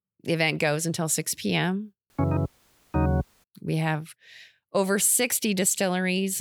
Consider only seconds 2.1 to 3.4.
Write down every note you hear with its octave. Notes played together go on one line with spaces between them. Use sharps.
F#2 C#3 E3 C#4
D#4
D#2 C#3 F#3 D#4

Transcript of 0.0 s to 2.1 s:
event goes until six p.m.